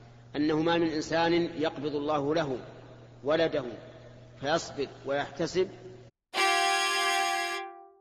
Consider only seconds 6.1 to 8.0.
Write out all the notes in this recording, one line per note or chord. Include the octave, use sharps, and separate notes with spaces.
F4 G4 G#6